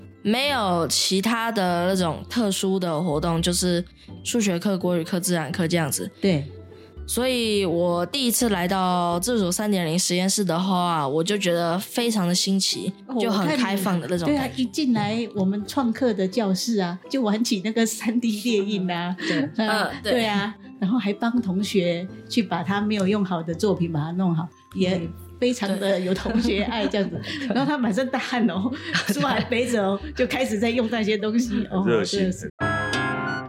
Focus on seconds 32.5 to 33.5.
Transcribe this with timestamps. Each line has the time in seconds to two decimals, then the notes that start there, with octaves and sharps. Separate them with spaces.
32.61 D2 G#2 E5 G#6
32.93 C3 F4
33.26 F#6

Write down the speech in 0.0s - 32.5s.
没有其他的那种特殊的活动，就是数学课、国语课、自然课这样子。对，所以我第一次来到自主三点零实验室的话，我就觉得非常的新奇，就很开放的那种。对啊，一进来我们创客的教室啊，就玩起那个三 D 列印啊，对，嗯，对啊，然后还帮同学去把他没有用好的作品把它弄好，也。嗯非常的有同学爱这样子，然后他满身大汗哦，书还背着哦，就开始在用那些东西哦，热心，